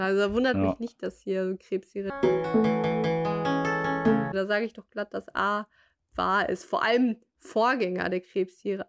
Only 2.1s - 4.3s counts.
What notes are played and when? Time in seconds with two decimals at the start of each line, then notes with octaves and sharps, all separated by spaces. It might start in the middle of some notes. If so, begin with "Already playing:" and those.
Already playing: C#4
2.23 E3 F#3
2.44 F#4
2.54 A3
2.64 E3
2.84 E3
3.04 E3
3.25 G#3
3.45 C#4
3.65 A4
3.84 C#4
4.05 C#3 A3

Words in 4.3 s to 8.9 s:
Da sage ich doch glatt, dass A wahr ist. Vor allem Vorgänger der Krebstiere.